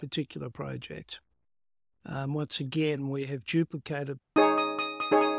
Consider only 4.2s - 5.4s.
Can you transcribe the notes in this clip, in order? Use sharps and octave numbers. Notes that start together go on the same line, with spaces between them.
D#4 G#4 C#5 D#6
D#6
D#6
D#6
D#4 G#4 C#5
D#6